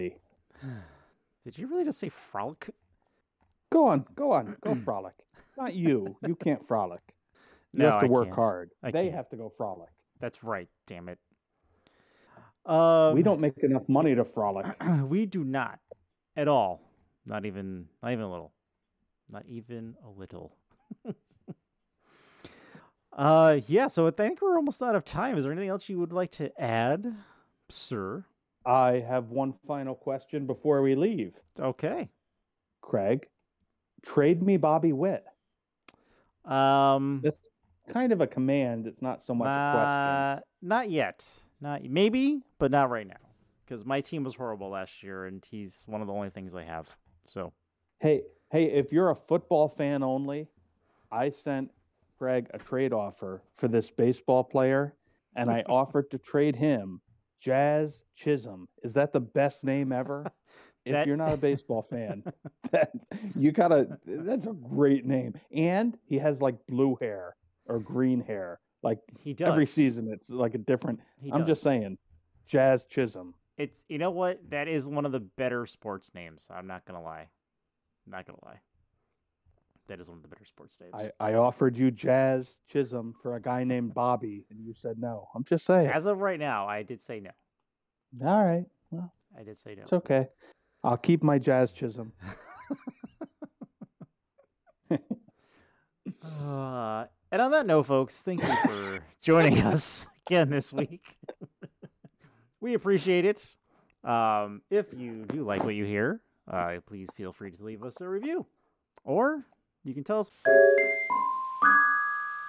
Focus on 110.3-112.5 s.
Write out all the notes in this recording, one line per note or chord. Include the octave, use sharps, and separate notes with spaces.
G4 G#4 C#5 E5 G#6
C7
B5 C6
D6 D#6 F#6 G#6